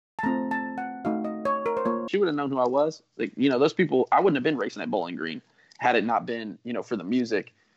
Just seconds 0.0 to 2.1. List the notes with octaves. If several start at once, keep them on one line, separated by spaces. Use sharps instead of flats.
A5
A3 C4 F4 A#5
A5
F#5
A3 D#4 F#4 F5
D#5
C#5
A#4
C5
A#3 F4 C#5